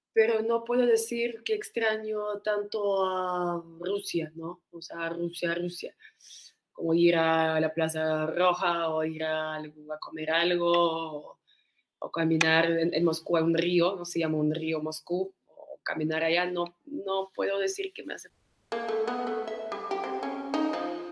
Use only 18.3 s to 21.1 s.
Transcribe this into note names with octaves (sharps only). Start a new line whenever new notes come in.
A#3
A3
B3
A3
E5
G3
G4
C4
C#4
D#4
F3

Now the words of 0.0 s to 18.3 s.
pero no puedo decir que extraño tanto a Rusia, ¿no? O sea, Rusia, Rusia. Como ir a la Plaza Roja o ir a, a comer algo o caminar en, Moscú a un río, no se llama un río Moscú, o caminar allá, no, no puedo decir que me hace